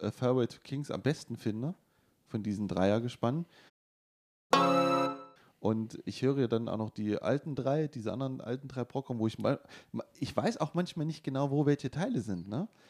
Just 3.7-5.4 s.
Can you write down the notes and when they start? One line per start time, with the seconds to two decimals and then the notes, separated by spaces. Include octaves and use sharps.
4.53 C#3 F3 C#4 E6